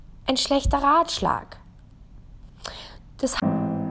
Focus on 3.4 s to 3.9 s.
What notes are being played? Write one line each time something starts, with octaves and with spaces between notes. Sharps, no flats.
A1 G#2 E3 C4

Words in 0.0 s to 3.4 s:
ein schlechter Ratschlag. Das